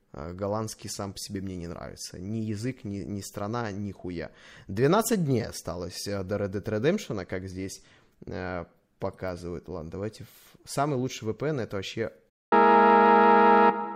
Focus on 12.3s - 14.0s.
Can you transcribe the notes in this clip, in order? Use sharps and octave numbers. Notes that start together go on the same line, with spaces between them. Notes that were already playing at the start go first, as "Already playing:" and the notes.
G#3 A#3 E4 G#4 A#4